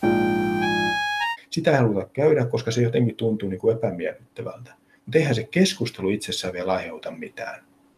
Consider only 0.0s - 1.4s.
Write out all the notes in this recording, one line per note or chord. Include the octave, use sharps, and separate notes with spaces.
A#1 G#2 F3 G5
G#5
A#5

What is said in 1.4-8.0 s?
Sitä ei haluta käydä, koska se jotenkin tuntuu niin kuin epämiellyttävältä. Mutta eihän se keskustelu itsessään vielä aiheuta mitään.